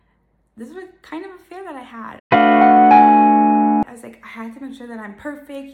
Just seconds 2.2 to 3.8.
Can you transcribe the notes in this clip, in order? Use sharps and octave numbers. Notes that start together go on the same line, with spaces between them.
A3 D4 F#4 B4 F5
F#5
G#5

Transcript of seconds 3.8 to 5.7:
I was like, I had to make sure that I'm perfect.